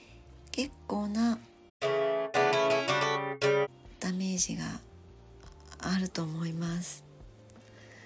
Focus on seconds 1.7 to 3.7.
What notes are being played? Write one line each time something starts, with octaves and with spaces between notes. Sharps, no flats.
C#3 E3 A3
C#3 E3 A3 B3 D4
C#4 E4
C#4 E4
C#3 G3 D4 F#4
F#4 A4
C#3 G3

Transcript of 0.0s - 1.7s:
結構な